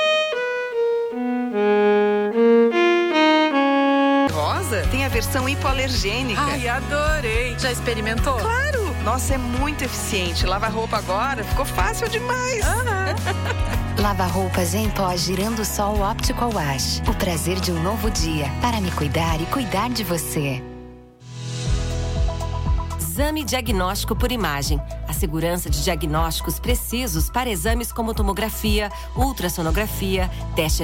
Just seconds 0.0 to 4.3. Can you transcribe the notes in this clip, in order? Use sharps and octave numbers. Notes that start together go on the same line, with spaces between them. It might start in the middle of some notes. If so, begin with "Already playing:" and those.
Already playing: D#5
B4
A#4
B3
G#3
A#3
F4
D#4
C#4